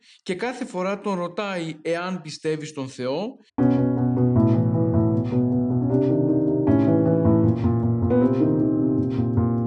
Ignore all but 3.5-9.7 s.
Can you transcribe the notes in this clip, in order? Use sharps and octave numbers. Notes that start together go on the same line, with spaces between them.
B2 C#4
B2
B2
B2
A2
E3
E3
A2
B2
B2
B2
B2
C#4
C3 D4
D#3
D#3
C3
A2 C#4
E3
E3
A2
A#2
A#2
A#2
A#2
B3
C3 C4
D#3
D#3
C3
A#2
A#2
A#2